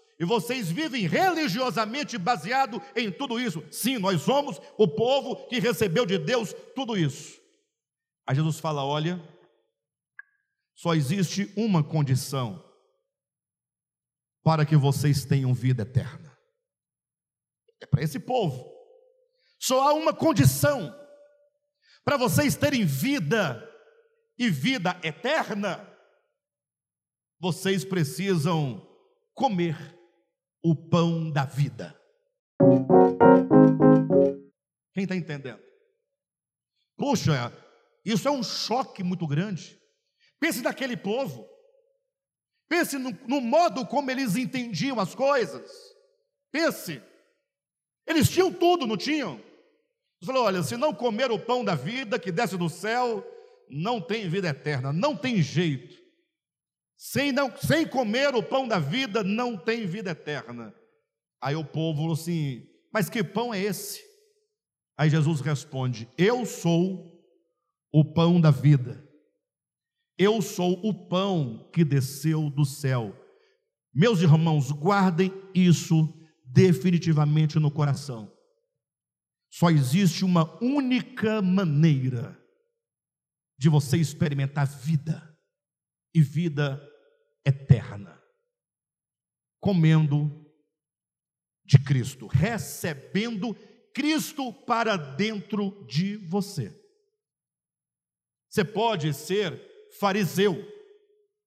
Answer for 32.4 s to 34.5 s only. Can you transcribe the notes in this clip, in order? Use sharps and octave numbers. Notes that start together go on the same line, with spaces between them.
C3 F#3 C#4
F#3 C4 F#4 A#4
F#3 C4 F#4 A#4
D#3 G#3 C4
D#3 G#3 C4
F#3 C#4 G#4